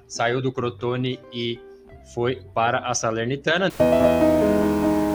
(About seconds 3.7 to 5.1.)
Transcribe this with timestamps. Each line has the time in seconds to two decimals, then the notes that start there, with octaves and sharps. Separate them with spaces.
3.80 E2 D#5
3.92 E5
4.00 E2 D#5
4.21 D#4
4.41 G#3
4.62 D#4
4.83 D#4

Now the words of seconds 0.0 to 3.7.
saiu do Crotone e foi para a Salernitana.